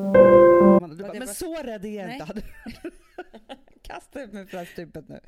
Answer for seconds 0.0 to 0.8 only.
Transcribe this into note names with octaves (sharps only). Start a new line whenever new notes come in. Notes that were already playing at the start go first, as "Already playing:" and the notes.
Already playing: G3
F4 C5
G3